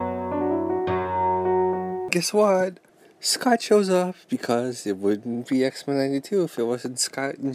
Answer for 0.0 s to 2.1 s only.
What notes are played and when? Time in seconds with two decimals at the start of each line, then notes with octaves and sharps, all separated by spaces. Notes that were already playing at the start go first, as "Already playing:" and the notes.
Already playing: F#2 F#3 B3
0.32 D4
0.41 F#4
0.50 E4
0.70 F#4
0.87 F#2 F#3
1.45 F#4
1.73 F#4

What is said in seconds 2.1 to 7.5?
guess what? Scott shows up because it wouldn't be X Men 92 if it wasn't Scott and